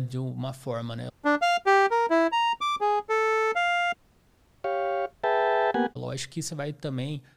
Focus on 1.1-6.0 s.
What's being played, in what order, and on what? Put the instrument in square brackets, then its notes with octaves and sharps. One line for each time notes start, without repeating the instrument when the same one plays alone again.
[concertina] D4
F5
G4
A#4
E4
A#5
D6
G#4
A4
F5
[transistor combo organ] G4 C#5 F5
G#4 B4 E5 G5 A5
A#3 B3 G4 F#5 G#5